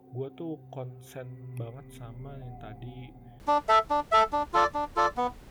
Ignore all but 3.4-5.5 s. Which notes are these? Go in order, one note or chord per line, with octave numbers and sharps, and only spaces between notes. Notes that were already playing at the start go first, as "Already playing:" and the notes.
D4
A4 E5
D4
A4 E5
D4
F4 A4 D5
D4
F4 A4 D5
B3